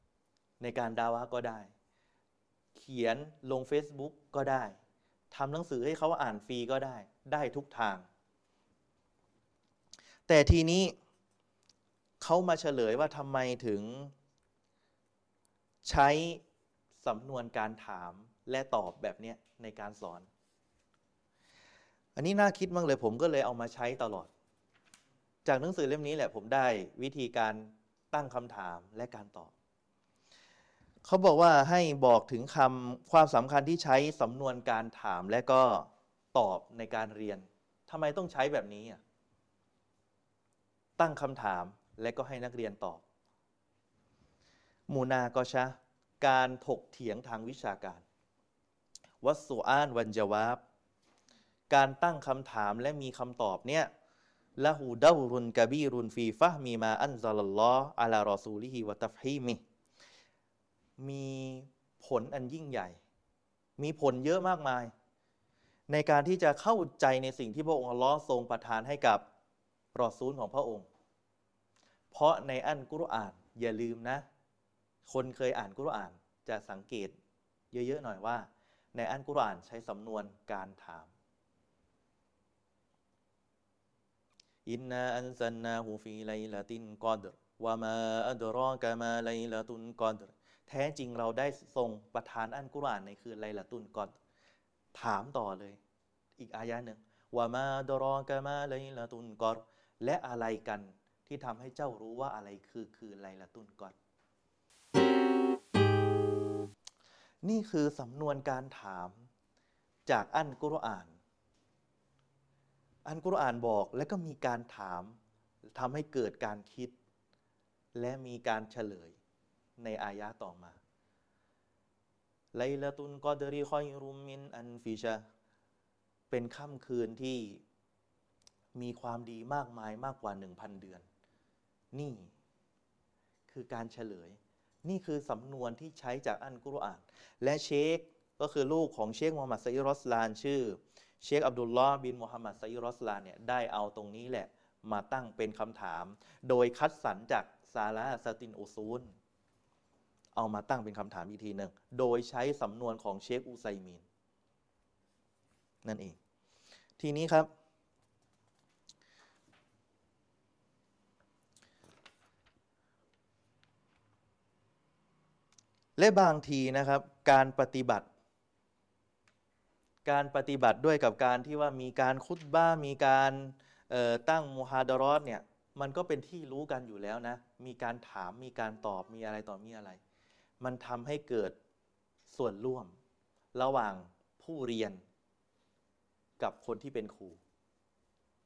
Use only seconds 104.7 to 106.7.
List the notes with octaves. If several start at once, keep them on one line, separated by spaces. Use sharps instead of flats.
C4 C#4 F#4 G4 A#4
G#2 G4 G#4 G5